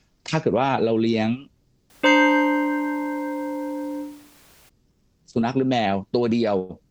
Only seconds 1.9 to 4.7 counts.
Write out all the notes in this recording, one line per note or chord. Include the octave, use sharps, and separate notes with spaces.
D4 C5 A#5 G6 C7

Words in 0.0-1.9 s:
ถ้าเกิดว่าเราเลี้ยง